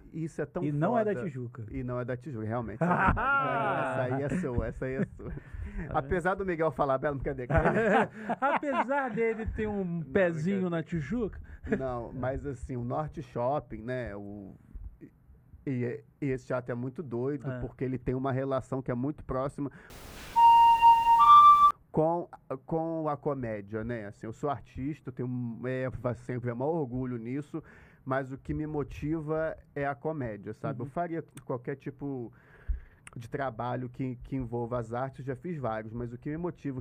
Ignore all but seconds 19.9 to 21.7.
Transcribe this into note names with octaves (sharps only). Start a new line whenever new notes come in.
A#5
D6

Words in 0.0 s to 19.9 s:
Isso é tão E não é da foda. Tijuca. E não é da Tijuca, realmente. essa aí é sua, essa aí é sua. Apesar do Miguel falar bela, brincadeira. Apesar dele ter um pezinho na Tijuca, Não, mas assim, o Norte Shopping, né? O, e, e esse teatro é muito doido, É. porque ele tem uma relação que é muito próxima